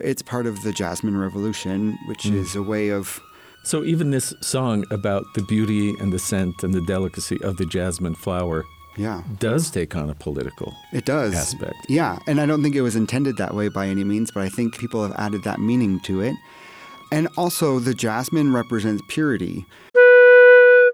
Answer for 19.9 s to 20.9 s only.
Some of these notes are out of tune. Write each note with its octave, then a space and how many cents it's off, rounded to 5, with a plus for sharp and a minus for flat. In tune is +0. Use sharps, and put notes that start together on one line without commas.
B4 -5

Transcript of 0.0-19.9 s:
it's part of the Jasmine Revolution, which mm. is a way of So even this song about the beauty and the scent and the delicacy of the jasmine flower yeah. does take on a political. It does. aspect. Yeah, and I don't think it was intended that way by any means, but I think people have added that meaning to it. And also, the jasmine represents purity